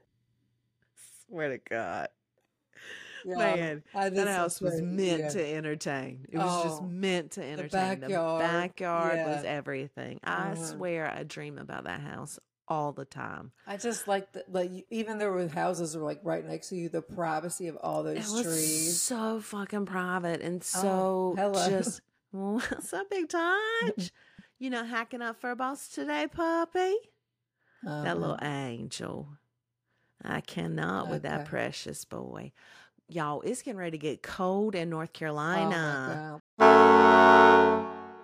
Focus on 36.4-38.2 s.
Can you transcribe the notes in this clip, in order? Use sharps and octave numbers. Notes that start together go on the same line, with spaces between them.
F#2 A3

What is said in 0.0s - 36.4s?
Swear to God. Yeah, Man, that house was meant yeah. to entertain. It was just Oh, meant to entertain. The backyard, backyard, yeah. was everything. I Uh-huh. swear I dream about that house all the time. I just like the, like even there were houses were like right next to you. The privacy of all It those was trees. so fucking private and so Oh, hello. just what's up, Big Touch? you know, hacking up for a boss today, puppy. That Uh-huh. little angel. I cannot with that precious boy. Y'all, it's getting ready to get cold in North Oh Carolina.